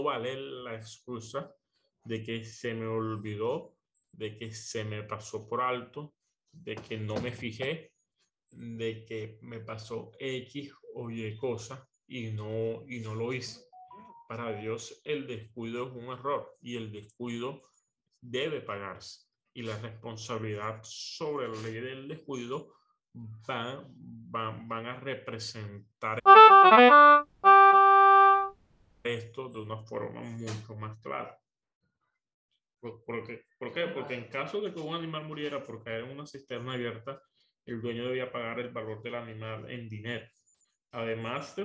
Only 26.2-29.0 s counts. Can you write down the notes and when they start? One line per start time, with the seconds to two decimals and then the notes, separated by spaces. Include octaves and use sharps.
26.27 G4
26.36 A4
26.49 G4
26.64 F#4
26.71 A3
26.77 B3
26.90 D4
27.45 G4
27.72 G4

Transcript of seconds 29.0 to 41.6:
esto de una forma mucho más clara. ¿Por, qué? ¿Por qué? Porque en caso de que un animal muriera por caer en una cisterna abierta, el dueño debía pagar el valor del animal en dinero. Además de